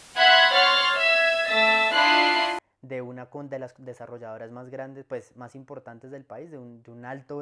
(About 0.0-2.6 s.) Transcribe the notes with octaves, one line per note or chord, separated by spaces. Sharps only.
E5 F#5 B5 C6 F#6 G#6
C#5 F#5 C6 F6 A6
E5 E6 G#6
A3 E5 E6 A6
D4 E4 F4 D#5 F#6 C7